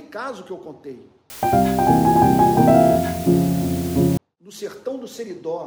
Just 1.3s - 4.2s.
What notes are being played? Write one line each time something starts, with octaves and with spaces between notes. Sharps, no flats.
G5
C2 F5
G5
C3 E3 A#3 G#5
G#5
G#5
C2 G5
G#5
C3 E3 A#3 G5
E5
F5
F2
C#3 F3
F2
C#3 F3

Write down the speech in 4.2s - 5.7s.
no sertão do Seridó,